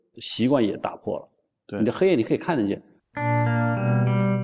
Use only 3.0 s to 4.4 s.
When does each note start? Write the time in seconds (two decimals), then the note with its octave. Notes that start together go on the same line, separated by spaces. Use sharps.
3.17 A#2 D4
3.46 A#3
3.77 B2 G3
4.07 G3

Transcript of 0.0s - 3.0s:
习惯也打破了。对。你的黑夜你可以看得见，